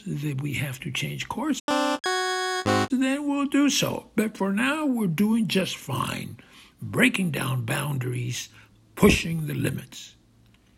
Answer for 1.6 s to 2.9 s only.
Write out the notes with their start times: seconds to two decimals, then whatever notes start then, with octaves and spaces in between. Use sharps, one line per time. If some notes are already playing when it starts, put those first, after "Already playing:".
1.68 C4 D4
2.04 F#4 G#6
2.65 G#2 C4 F#4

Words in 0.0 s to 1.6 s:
that we have to change course,